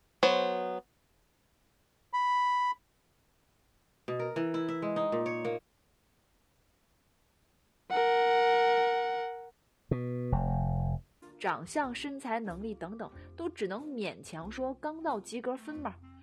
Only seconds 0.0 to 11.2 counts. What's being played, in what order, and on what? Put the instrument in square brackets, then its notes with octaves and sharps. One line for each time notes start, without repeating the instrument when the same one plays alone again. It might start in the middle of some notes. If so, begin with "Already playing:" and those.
[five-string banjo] F#3 B3 C5
[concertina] B5
[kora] B2
A#4
E3
E4
E5
G#3
D#4
A#2
C#5
A#3
[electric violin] A#4 F#5
[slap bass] B2
F1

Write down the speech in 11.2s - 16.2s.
长相、身材、能力等等，都只能勉强说刚到及格分吧。